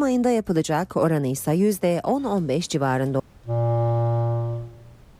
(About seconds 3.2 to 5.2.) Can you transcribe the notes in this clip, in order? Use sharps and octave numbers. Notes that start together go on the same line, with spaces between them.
A#2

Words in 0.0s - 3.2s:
ayında yapılacak, oranı ise %10-15 civarında